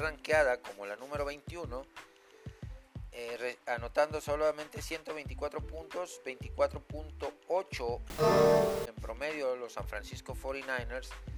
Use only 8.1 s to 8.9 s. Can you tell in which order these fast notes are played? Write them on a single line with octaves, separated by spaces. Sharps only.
D#3 A3 F#2 G3